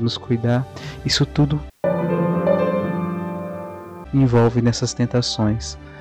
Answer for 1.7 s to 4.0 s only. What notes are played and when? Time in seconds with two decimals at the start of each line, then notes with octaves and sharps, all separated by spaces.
1.84 F3 B4 D5
1.99 F3 B4
2.09 A4 C5
2.18 F3
2.33 G2 C5
2.47 G2 D5
2.59 A4 C5
2.67 G2
2.83 F3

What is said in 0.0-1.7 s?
nos cuidar. Isso tudo